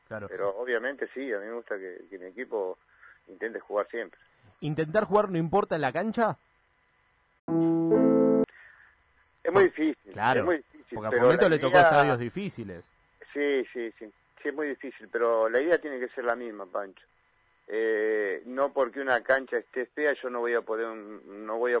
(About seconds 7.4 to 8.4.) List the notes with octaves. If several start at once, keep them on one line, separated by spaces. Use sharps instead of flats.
E3
A3 C4